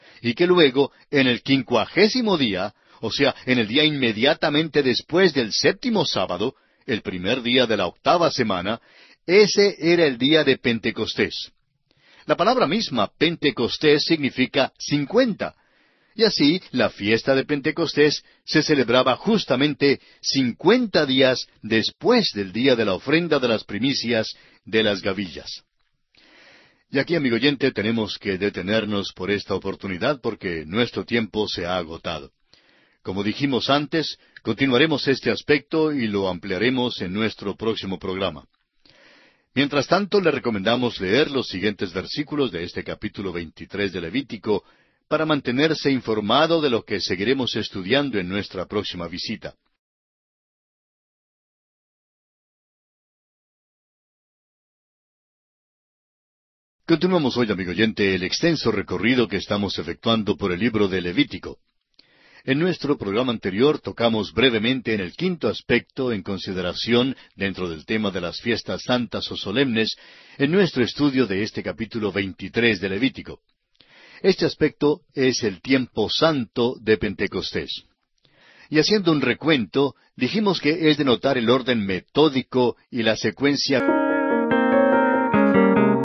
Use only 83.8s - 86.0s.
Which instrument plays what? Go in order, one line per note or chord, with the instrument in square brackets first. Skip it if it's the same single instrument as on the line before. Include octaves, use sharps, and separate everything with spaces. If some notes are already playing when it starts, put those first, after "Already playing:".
Already playing: [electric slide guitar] C#4 [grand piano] A#4
[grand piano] D#4
A#4
A#3
[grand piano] A#3 [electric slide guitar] C4
[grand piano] C#5
A#4
A#4
[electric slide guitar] G#3 [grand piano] C#4
[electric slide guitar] G3 [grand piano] A#3
[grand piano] C3 [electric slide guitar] G#3